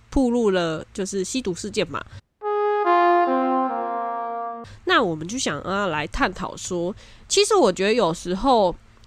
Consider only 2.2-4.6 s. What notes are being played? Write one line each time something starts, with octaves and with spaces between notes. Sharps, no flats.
G#4
F4
C4
A#3